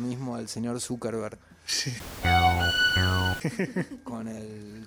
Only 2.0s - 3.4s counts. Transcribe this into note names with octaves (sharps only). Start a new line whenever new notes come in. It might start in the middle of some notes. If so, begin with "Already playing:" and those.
F2 F#5
F#6
F#2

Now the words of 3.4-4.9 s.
Con el.